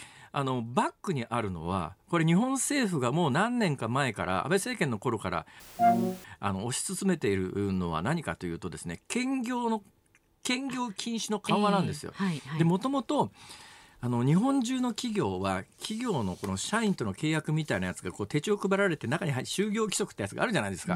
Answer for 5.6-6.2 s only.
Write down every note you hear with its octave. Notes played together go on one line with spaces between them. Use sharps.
A#2 F#3 F5